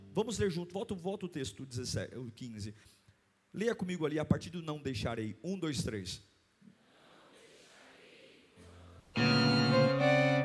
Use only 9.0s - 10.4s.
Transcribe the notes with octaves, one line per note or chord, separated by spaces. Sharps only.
D2 A#2 C#3 B3 F6
C5
C4 D5 F#5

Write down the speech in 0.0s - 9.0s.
Vamos ler junto, volta, volta o texto 17, 15. Leia comigo ali a partir do não deixarei. Um, dois, três.